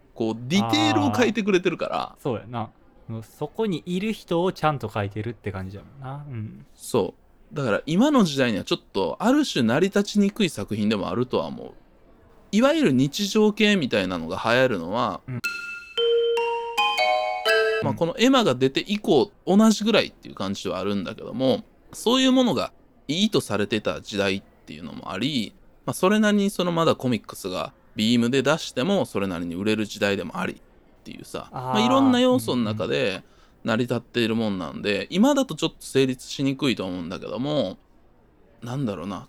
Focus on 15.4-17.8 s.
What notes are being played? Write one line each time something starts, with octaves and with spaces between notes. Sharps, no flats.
F6 E7
A#4
A#5
G#5 C6 D#7
D#5 F#5 C#7
A4 E5 E6 G6 G#6 E7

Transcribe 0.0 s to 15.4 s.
こうディテールを書いてくれてるから。そうやな。そこにいる人をちゃんと書いてるって感じやもんな。うん。そう。だから今の時代にはちょっとある種成り立ちにくい作品でもあるとは思ういわゆる日常系みたいなのが流行るのは、うん。